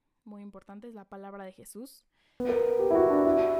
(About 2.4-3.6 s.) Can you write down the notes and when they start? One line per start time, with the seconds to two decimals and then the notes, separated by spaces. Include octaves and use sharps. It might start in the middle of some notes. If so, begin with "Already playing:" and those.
Already playing: B3
2.49 A#4
2.79 G4
2.90 E4
2.95 F#4
3.10 D4
3.25 E4